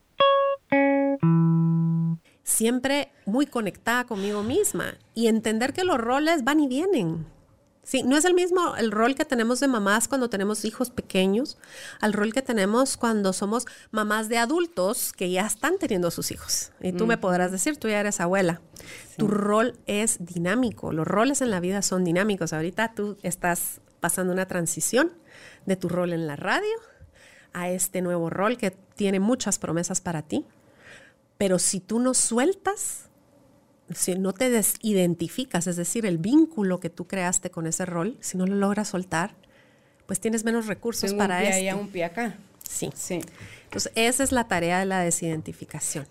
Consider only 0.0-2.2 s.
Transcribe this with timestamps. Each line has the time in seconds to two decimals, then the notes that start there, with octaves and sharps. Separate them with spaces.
0.20 C#5
0.72 C#4
1.23 E3